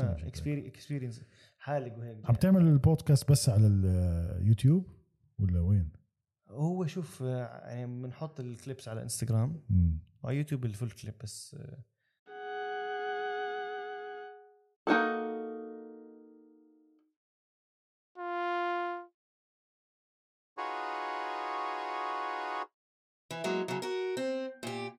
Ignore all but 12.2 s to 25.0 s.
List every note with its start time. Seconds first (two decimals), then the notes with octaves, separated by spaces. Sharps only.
12.32 G#4 F#5
14.87 A#3 D#4 F#4 A4
18.18 F4
20.58 D#4 F4 F#4 G#4 B4 C#5
23.31 E3
23.44 F#3 G#3 A#3
23.68 C#3 F#3
23.82 F#4 A#4
24.17 C4
24.63 A#2 G4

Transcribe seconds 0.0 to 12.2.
اكسبيرينس حالق وهيك. عم تعمل البودكاست بس على اليوتيوب ولا وين؟ هو شوف آه، يعني بنحط ال clips على انستغرام. وعلى يوتيوب ال full clip بس آه،